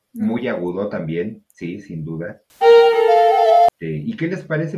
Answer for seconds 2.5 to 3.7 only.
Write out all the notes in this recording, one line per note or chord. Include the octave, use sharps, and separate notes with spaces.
A#4 G5
A4
F5
G5
F5
E5
F5